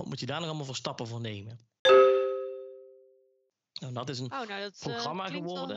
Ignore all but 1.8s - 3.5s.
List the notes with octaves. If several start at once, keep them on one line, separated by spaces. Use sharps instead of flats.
G4 C5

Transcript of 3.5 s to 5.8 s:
Nou, dat is een oh, nou, dat, programma uh, geworden.